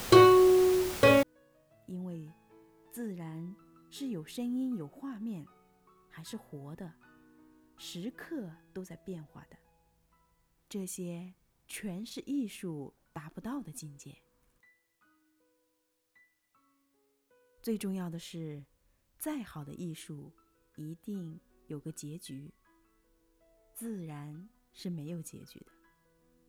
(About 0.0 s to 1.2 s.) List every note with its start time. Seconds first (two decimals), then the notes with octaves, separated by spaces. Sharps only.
0.12 F#4
1.03 C#4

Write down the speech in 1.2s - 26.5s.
因为自然是有声音、有画面，还是活的，时刻都在变化的。这些全是艺术达不到的境界。最重要的是，再好的艺术，一定有个结局。自然是没有结局的。